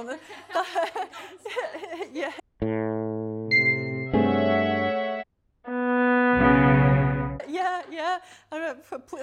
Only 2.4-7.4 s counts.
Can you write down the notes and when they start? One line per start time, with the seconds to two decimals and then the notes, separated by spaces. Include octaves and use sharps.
2.62 A2
3.51 C3 C7
4.13 G2 A3 C4 G#4 C#5 E5 F#5
5.70 B3
6.35 B1 C#3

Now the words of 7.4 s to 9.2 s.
yeah yeah. And uh,